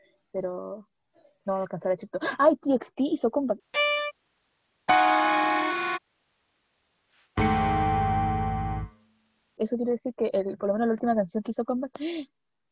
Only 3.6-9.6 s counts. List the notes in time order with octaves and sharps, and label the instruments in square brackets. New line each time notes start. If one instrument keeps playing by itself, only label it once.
[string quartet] D5
[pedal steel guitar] D#4 [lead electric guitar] F4 F#4 [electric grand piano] F#5 [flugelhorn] G#5
[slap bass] G#1 F2 [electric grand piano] G#2 A3 C#7 [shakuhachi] G5